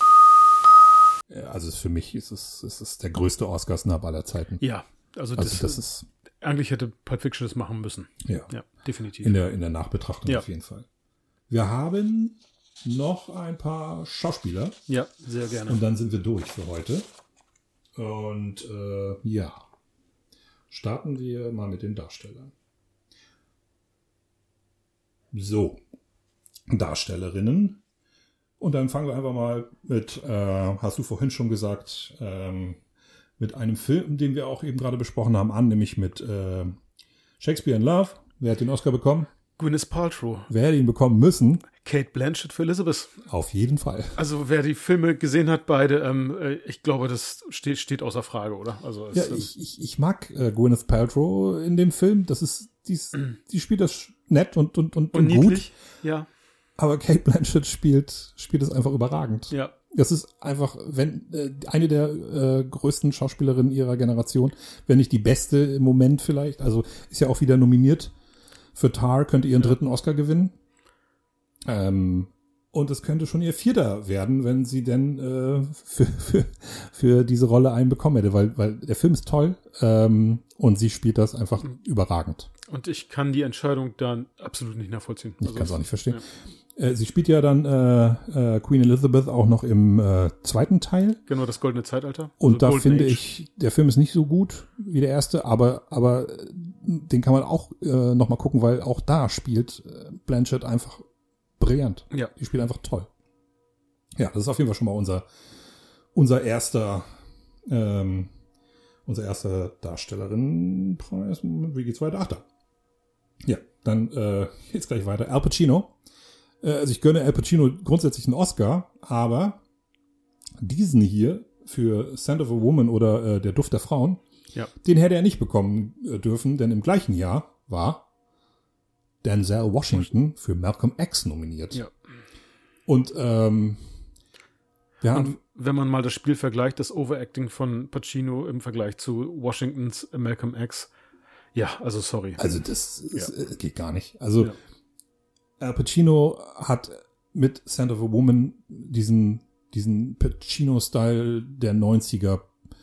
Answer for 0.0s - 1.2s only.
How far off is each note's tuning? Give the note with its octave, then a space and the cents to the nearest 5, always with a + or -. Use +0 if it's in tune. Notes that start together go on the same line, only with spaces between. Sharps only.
D#6 -5
D#6 +15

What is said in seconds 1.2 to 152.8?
also es- für mich ist es, es ist der größte Oscar-Snub aller Zeiten. ja. Also, Also das, das ist eigentlich hätte Pulp Fiction das machen müssen. ja, Ja, definitiv. in der in der Nachbetrachtung Ja. auf jeden Fall. Wir haben noch ein paar Schauspieler. Ja, sehr gerne. Und dann sind wir durch für heute. Und äh, ja, starten wir mal mit den Darstellern. So, Darstellerinnen. Und dann fangen wir einfach mal mit, äh, hast du vorhin schon gesagt, ähm, mit einem Film, den wir auch eben gerade besprochen haben, an, nämlich mit äh, Shakespeare in Love. Wer hat den Oscar bekommen? Gwyneth Paltrow. Wer hätte ihn bekommen müssen? Kate Blanchett für Elizabeth. Auf jeden Fall. Also wer die Filme gesehen hat, beide, ähm, äh, ich glaube, das steht, steht außer Frage, oder? Also Ja, ich, ich, ich mag äh, Gwyneth Paltrow in dem Film. Das ist, die, ist, die spielt das nett und, und, und, und und gut. Ja, Aber Kate Blanchett spielt, spielt es einfach überragend. ja. Das ist einfach, wenn äh, eine der äh, größten Schauspielerinnen ihrer Generation, wenn nicht die beste im Moment vielleicht. Also ist ja auch wieder nominiert für Tar, könnte ihren dritten Oscar gewinnen. Ähm, und es könnte schon ihr vierter werden, wenn sie denn äh, für, für, für diese Rolle einen bekommen hätte, weil, weil der Film ist toll ähm, und sie spielt das einfach überragend. Und ich kann die Entscheidung dann absolut nicht nachvollziehen. Ich Also kann es auch nicht verstehen. Ja. Äh, sie spielt ja dann äh, äh, Queen Elizabeth auch noch im äh, zweiten Teil. Genau, das goldene Zeitalter. Und Also da Golden finde Age. ich, der Film ist nicht so gut wie der erste, aber, aber äh, den kann man auch äh, noch mal gucken, weil auch da spielt äh, Blanchett einfach brillant. Ja. Die spielt einfach toll. Ja, das ist auf jeden Fall schon mal unser, unser erster, ähm, unser erster Darstellerinnenpreis. Wie geht's weiter? Ach da. Ja, dann äh, geht's gleich weiter. Al Pacino. Äh, also ich gönne Al Pacino grundsätzlich einen Oscar, aber diesen hier für Scent of a Woman oder äh, Der Duft der Frauen, Ja. den hätte er nicht bekommen äh, dürfen, denn im gleichen Jahr war Denzel Washington für Malcolm X nominiert. Ja. Und ähm, ja, Und wenn man mal das Spiel vergleicht, das Overacting von Pacino im Vergleich zu Washingtons Malcolm X. Ja, also sorry. also das ist, Ja. äh, geht gar nicht. Also Ja. Al Pacino hat mit Scent of a Woman diesen, diesen Pacino-Style der 90er